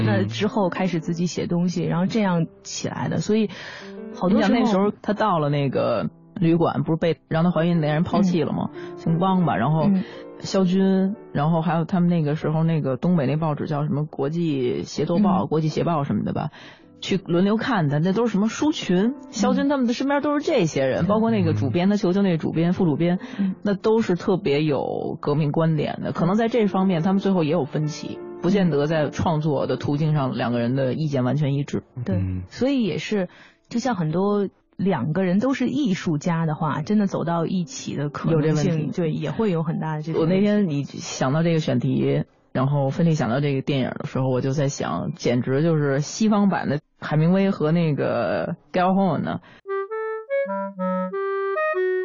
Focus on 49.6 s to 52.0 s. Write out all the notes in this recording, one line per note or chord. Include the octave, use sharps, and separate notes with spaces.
G4
A4
C#5
G3
F#3
G4
D#5
F#4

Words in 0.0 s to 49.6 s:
那之后开始自己写东西，然后这样起来的。所以好多那时候他到了那个旅馆，不是被让他怀孕那人抛弃了吗？姓汪吧，然后肖军，然后还有他们那个时候那个东北那报纸叫什么《国际协奏报》《国际协报》什么的吧。去轮流看他，那都是什么书群？肖军他们的身边都是这些人，包括那个主编，他求求那个主编、副主编，那都是特别有革命观点的。可能在这方面，他们最后也有分歧，不见得在创作的途径上两个人的意见完全一致。对，所以也是，就像很多两个人都是艺术家的话，真的走到一起的可能性，对，也会有很大的这种。我那天你想到这个选题。然后分析想到这个电影的时候，我就在想，简直就是西方版的海明威和那个 Gellhorn 呢，